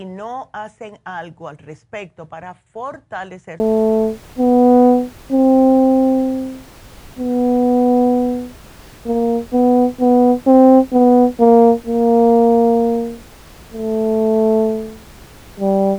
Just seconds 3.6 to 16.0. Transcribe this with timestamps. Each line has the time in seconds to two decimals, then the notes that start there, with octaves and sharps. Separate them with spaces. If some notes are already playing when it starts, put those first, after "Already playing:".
Already playing: A3
4.39 B3
5.32 C4
7.19 B3
9.06 A#3
9.53 B3
10.00 B3
10.47 C4
10.93 B3
11.40 A#3
11.87 A#3
13.74 A3
15.60 G3